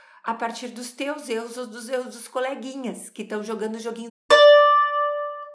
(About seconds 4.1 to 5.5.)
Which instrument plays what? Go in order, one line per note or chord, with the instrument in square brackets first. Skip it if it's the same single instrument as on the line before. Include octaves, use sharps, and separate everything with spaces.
[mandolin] D5